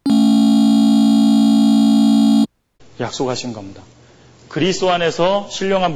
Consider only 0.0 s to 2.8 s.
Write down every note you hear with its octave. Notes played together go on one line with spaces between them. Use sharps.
A3 C#4